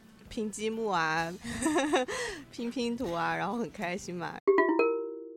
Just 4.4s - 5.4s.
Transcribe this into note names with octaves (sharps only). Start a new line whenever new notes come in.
G4
F4
E4
A#4